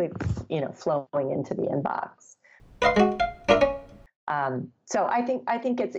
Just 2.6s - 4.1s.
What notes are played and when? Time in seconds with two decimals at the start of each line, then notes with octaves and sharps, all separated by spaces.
2.82 B4 D#5 F5 C6
2.96 G#3 F#4
3.20 F5
3.49 D4 F4 A#4 E5
3.61 C#4